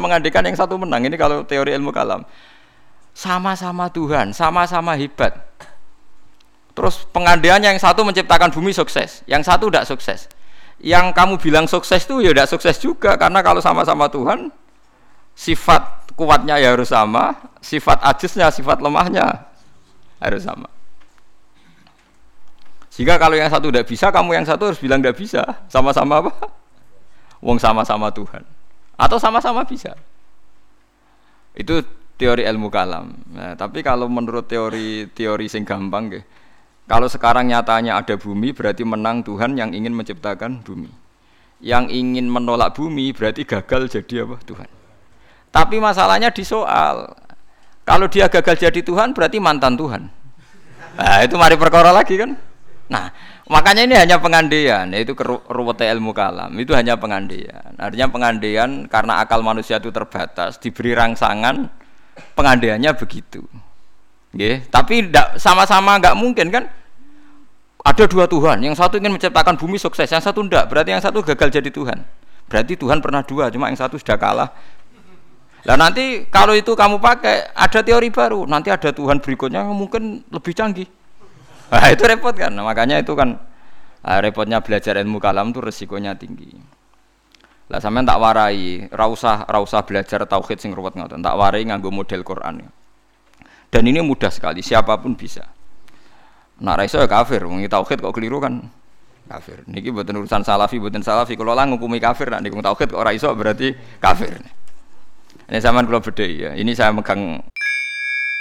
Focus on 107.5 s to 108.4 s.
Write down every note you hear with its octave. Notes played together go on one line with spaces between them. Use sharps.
G#6 C#7 D7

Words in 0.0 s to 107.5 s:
mengandikan yang satu menang. Ini kalau teori ilmu kalam. Sama-sama Tuhan, sama-sama hebat. Terus pengandiannya yang satu menciptakan bumi sukses, yang satu tidak sukses yang kamu bilang sukses itu ya tidak sukses juga karena kalau sama-sama Tuhan sifat kuatnya ya harus sama sifat ajisnya sifat lemahnya harus sama. Sehingga kalau yang satu tidak bisa kamu yang satu harus bilang tidak bisa. Sama-sama apa? Wong sama-sama Tuhan. Atau sama-sama bisa. Itu teori ilmu kalam. Nah, tapi kalau menurut teori teori sing gampang gitu kalau sekarang nyatanya ada bumi berarti menang Tuhan yang ingin menciptakan bumi. Yang ingin menolak bumi berarti gagal jadi apa? Tuhan. Tapi masalahnya di soal. Kalau dia gagal jadi Tuhan berarti mantan Tuhan. Nah, itu mari perkara lagi kan. Nah, makanya ini hanya pengandaian, yaitu ruwet ilmu kalam. Itu hanya pengandaian. Artinya pengandaian karena akal manusia itu terbatas, diberi rangsangan pengandaiannya begitu. Nggih, tapi sama-sama nggak mungkin kan? Ada dua Tuhan, yang satu ingin menciptakan bumi sukses, yang satu enggak. Berarti yang satu gagal jadi Tuhan. Berarti Tuhan pernah dua, cuma yang satu sudah kalah. Lah nanti kalau itu kamu pakai ada teori baru, nanti ada Tuhan berikutnya mungkin lebih canggih. Nah, itu repot kan. Nah, makanya itu kan nah, repotnya belajar ilmu kalam itu resikonya tinggi. Lah sampean tak warai, ra usah ra usah belajar tauhid sing ruwet ngoten. Tak warai nganggo model Quran. Dan ini mudah sekali, siapa pun bisa. Nak raiso ya kafir, wong tauhid kok keliru kan kafir. Niki buatan urusan salafi, buatan salafi. Kalau lah ngukumi kafir, nak nikung tauhid kok raiso berarti kafir. Ini sama kalau beda ya. Ini saya megang